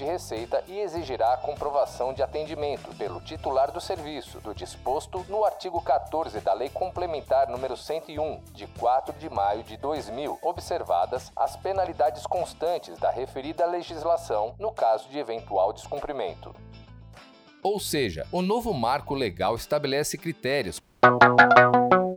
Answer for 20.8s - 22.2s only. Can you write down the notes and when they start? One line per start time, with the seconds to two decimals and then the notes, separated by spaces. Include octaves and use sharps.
21.03 B2 D#5 F#5
21.21 B2 F5 G#5
21.38 B3 F5 G#5
21.51 F5
21.56 B2 D#5 F#5
21.74 B3
21.91 F#3